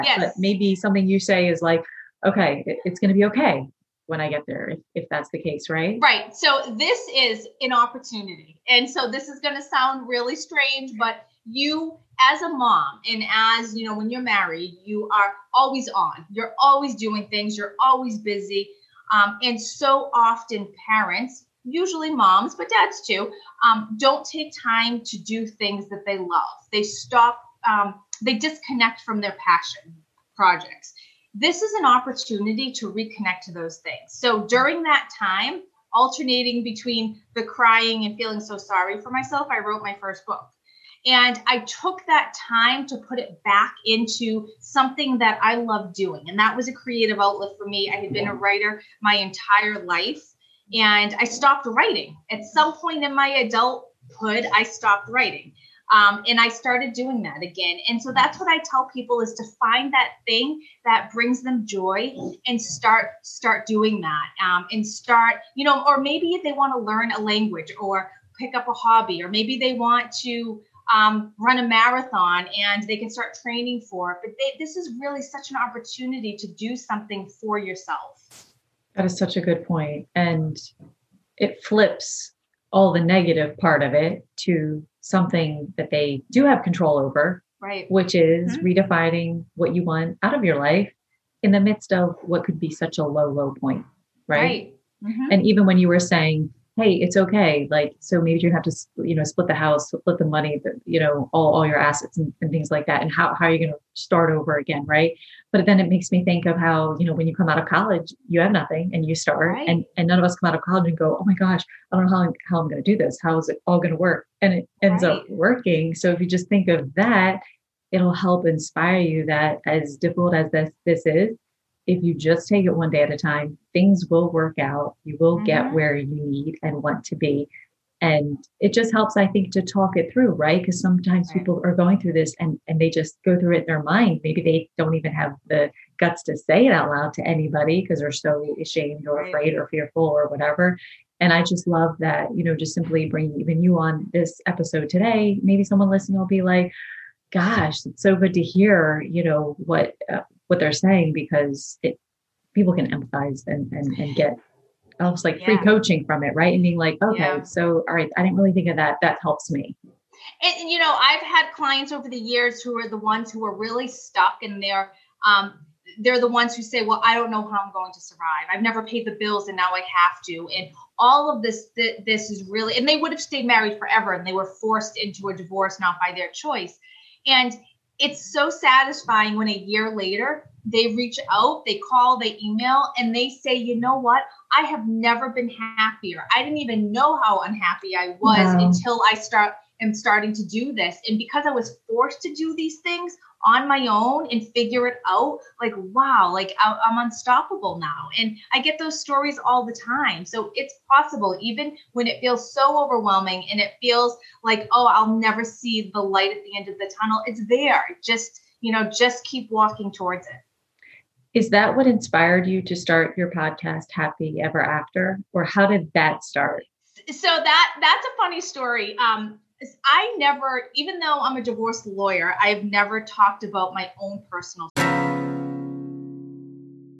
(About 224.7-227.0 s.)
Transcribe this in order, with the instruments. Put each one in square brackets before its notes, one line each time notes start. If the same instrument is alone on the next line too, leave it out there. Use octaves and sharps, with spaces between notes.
[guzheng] C#3 F3 B3 E5 A#5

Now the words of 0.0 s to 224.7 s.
Yes. But maybe something you say is like, "Okay, it's going to be okay when I get there, if, if that's the case, right? Right. So this is an opportunity. And so this is going to sound really strange, but you as a mom and as you know when you're married you are always on you're always doing things you're always busy um, and so often parents usually moms but dads too um, don't take time to do things that they love they stop um, they disconnect from their passion projects. This is an opportunity to reconnect to those things. So during that time, alternating between the crying and feeling so sorry for myself, I wrote my first book. And I took that time to put it back into something that I love doing. And that was a creative outlet for me. I had been a writer my entire life and I stopped writing. At some point in my adulthood, I stopped writing. Um, and I started doing that again. And so that's what I tell people is to find that thing that brings them joy and start start doing that. Um, and start, you know, or maybe if they want to learn a language or pick up a hobby, or maybe they want to um, run a marathon and they can start training for it. But they, this is really such an opportunity to do something for yourself. That is such a good point. And it flips all the negative part of it to something that they do have control over, right? Which is mm-hmm. redefining what you want out of your life in the midst of what could be such a low, low point, right? right. Mm-hmm. And even when you were saying, hey, it's okay. Like, so maybe you have to, you know, split the house, split the money, you know, all, all your assets and, and things like that. And how, how are you going to start over again? Right. But then it makes me think of how, you know, when you come out of college, you have nothing and you start right. and, and none of us come out of college and go, oh my gosh, I don't know how, how I'm going to do this. How is it all going to work? And it ends right. up working. So if you just think of that, it'll help inspire you that as difficult as this, this is, if you just take it one day at a time, things will work out. You will mm-hmm. get where you need and want to be. And it just helps, I think, to talk it through, right? Because sometimes right. people are going through this and, and they just go through it in their mind. Maybe they don't even have the guts to say it out loud to anybody because they're so ashamed or right. afraid or fearful or whatever. And I just love that, you know, just simply bringing even you on this episode today. Maybe someone listening will be like, gosh, it's so good to hear, you know, what uh, what they're saying because it people can empathize and and, and get almost like free coaching from it, right? And being like, okay, yeah. so all right, I didn't really think of that. That helps me. And, and, you know, I've had clients over the years who are the ones who are really stuck and they're um they're the ones who say, "Well, I don't know how I'm going to survive. I've never paid the bills, and now I have to." And all of this, th- this is really, and they would have stayed married forever, and they were forced into a divorce not by their choice. And it's so satisfying when a year later they reach out, they call, they email, and they say, you know what? I have never been happier. I didn't even know how unhappy I was wow. until I start am starting to do this. And because I was forced to do these things, on my own and figure it out like wow like i'm unstoppable now. And i get those stories all the time. So it's possible even when it feels so overwhelming and it feels like oh i'll never see the light at the end of the tunnel it's there. Just you know just keep walking towards it. Is that what inspired you to start your podcast happy ever after? Or how did that start so that that's a funny story um I never, even though I'm a divorce lawyer, I've never talked about my own personal